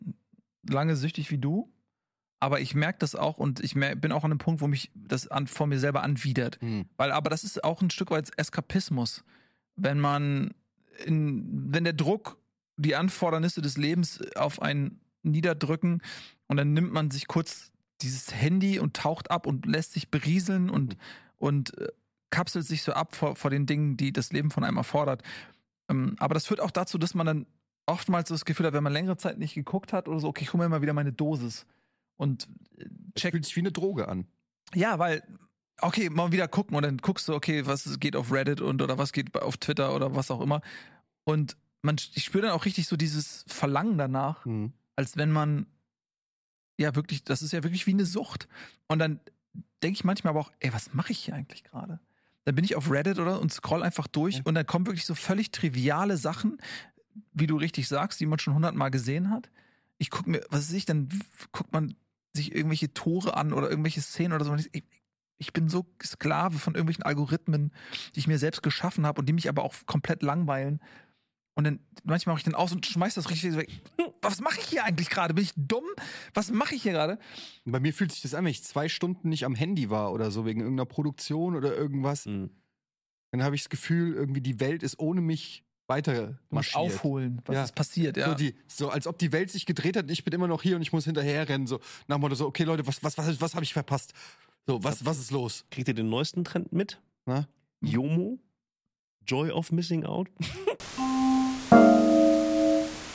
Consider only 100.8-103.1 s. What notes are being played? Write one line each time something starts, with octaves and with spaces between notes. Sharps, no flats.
C4 G5
G#3 A#3 D#4 C#5 E5 F5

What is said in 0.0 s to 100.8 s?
lange süchtig wie du. Aber ich merke das auch und ich bin auch an einem Punkt, wo mich das an, vor mir selber anwidert. Weil, aber das ist auch ein Stück weit Eskapismus. Wenn man, in, wenn der Druck, die Anfordernisse des Lebens auf einen niederdrücken und dann nimmt man sich kurz dieses Handy und taucht ab und lässt sich berieseln und, und äh, kapselt sich so ab vor, vor den Dingen, die das Leben von einem erfordert. Ähm, aber das führt auch dazu, dass man dann oftmals so das Gefühl hat, wenn man längere Zeit nicht geguckt hat oder so, okay, ich hole mir mal wieder meine Dosis und äh, Es check fühlt sich wie eine Droge an. ja, weil, okay, mal wieder gucken und dann guckst du, okay, was geht auf Reddit und oder was geht auf Twitter oder was auch immer. Und man, ich spüre dann auch richtig so dieses Verlangen danach, Mhm. als wenn man, ja, wirklich, das ist ja wirklich wie eine Sucht. Und dann denke ich manchmal aber auch, ey, was mache ich hier eigentlich gerade? Dann bin ich auf Reddit oder und scroll einfach durch Ja. und dann kommen wirklich so völlig triviale Sachen, wie du richtig sagst, die man schon hundertmal gesehen hat. Ich gucke mir, was weiß ich, dann guckt man sich irgendwelche Tore an oder irgendwelche Szenen oder so. Ich, ich- bin so Sklave von irgendwelchen Algorithmen, die ich mir selbst geschaffen habe und die mich aber auch komplett langweilen. Und dann manchmal mache ich dann aus und schmeiß das richtig weg. Was mache ich hier eigentlich gerade? Bin ich dumm? Was mache ich hier gerade? Bei mir fühlt sich das an, wenn ich zwei Stunden nicht am Handy war oder so, wegen irgendeiner Produktion oder irgendwas. Mhm. Dann habe ich das Gefühl, irgendwie die Welt ist ohne mich weiter marschiert. aufholen, was Ja. ist passiert, ja. So, die, so als ob die Welt sich gedreht hat und ich bin immer noch hier und ich muss hinterherrennen. So nach dem Motto so, okay Leute, was, was, was, was habe ich verpasst? So, was, was ist los? Kriegt ihr den neuesten Trend mit? Na? Jomo? Joy of Missing Out?